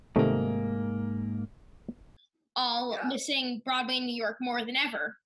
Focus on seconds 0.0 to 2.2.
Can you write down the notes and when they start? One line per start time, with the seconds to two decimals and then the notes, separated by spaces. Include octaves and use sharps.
0.16 G#2 C3 D#3 A3 A#3